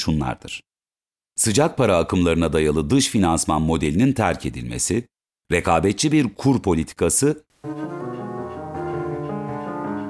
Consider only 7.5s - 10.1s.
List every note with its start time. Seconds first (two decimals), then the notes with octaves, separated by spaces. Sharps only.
7.64 D3 D#4
7.76 D#4
7.83 F3
7.89 F4
8.00 B2 F#4
8.19 G#3
8.38 F2
8.57 D#3
8.74 D#2 F4
8.93 D3
9.11 D3
9.29 G#3
9.48 D3 D4
9.66 F3
9.84 G#2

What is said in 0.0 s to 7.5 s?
şunlardır. Sıcak para akımlarına dayalı dış finansman modelinin terk edilmesi, rekabetçi bir kur politikası